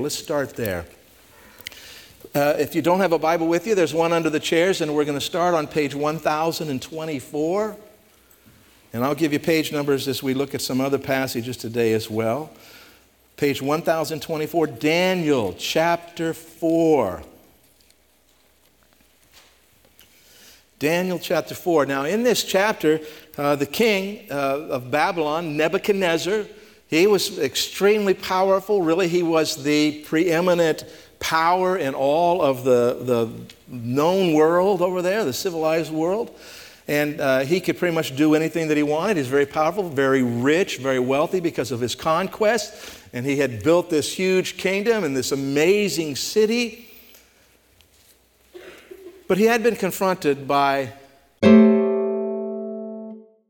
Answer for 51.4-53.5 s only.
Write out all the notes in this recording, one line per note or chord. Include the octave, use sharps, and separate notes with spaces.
A3 G4 C5 C#5